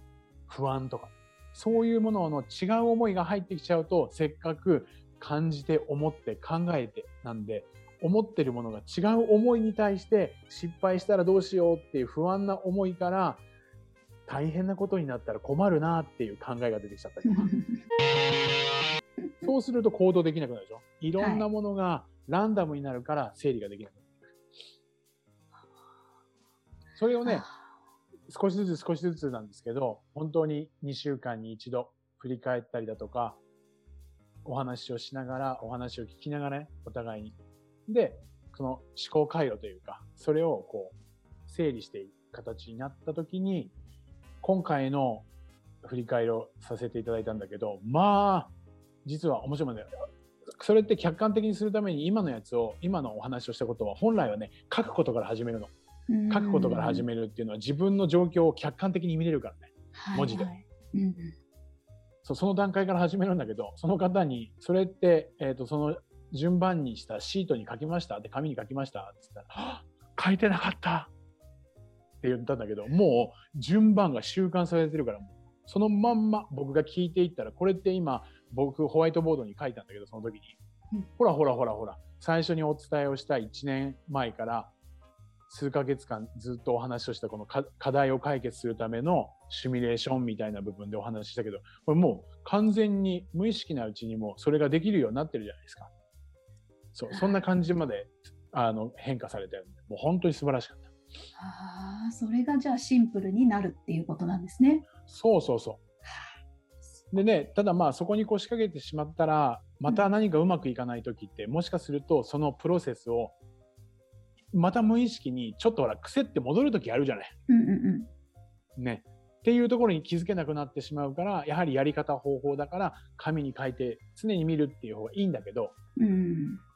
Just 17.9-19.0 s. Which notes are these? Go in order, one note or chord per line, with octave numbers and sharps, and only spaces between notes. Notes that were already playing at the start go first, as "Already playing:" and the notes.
Already playing: A#4
C#3
C#3
C#3
C#3
D#3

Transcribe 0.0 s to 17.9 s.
不安とか、そういうものの違う思いが入ってきちゃうと、せっかく感じて思って考えてなんで、思ってるものが違う思いに対して失敗したらどうしようっていう不安な思いから大変なことになったら困るなっていう考えが出てきちゃったりとか。